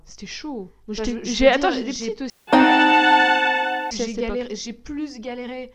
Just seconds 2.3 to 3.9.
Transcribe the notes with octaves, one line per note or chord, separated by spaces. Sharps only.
C4 D#4 F#5 G5 A5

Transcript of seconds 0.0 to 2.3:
C'était chaud. Enfin, j'ai- Attends,